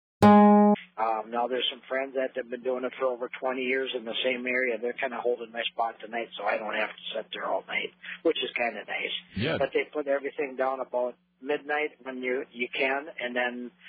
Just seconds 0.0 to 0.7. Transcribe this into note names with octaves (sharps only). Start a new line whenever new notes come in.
G#3